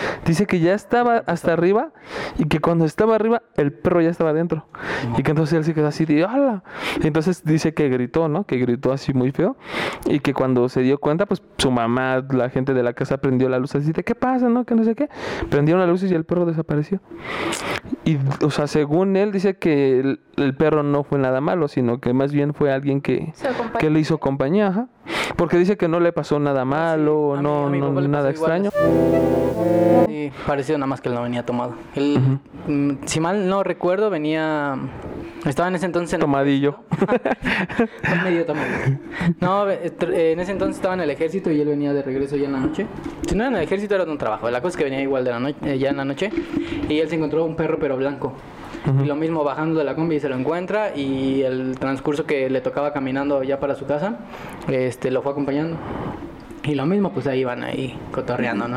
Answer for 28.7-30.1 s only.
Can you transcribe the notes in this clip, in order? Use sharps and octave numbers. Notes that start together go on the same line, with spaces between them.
E2 C3 E3 D5
E5
G4
F4
E4
A2 F3 A3
B3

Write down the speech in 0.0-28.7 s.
dice que ya estaba hasta arriba y que cuando estaba arriba el perro ya estaba adentro. Y que entonces él se quedó así de ¡Hala! Entonces dice que gritó, ¿no? Que gritó así muy feo y que cuando se dio cuenta, pues su mamá, la gente de la casa prendió la luz así de ¿qué pasa? ¿No? Que no sé qué. Prendieron las luces y el perro desapareció. Y, o sea, según él dice que el, el perro no fue nada malo, sino que más bien fue alguien que, que le hizo compañía, ajá. Porque dice que no le pasó nada malo, A mí- no, no- nada extraño.